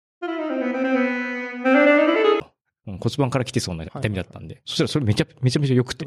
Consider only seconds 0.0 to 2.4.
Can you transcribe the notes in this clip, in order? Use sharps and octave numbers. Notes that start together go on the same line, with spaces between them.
F4
E4
D#4
C4
B3
C4
C4
B3
C4
D4
D4
D#4
E4
A4
G#4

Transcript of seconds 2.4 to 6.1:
うん骨盤から来てそうな痛みだったんで。そしたらそれめちゃ、めちゃめちゃ良くて。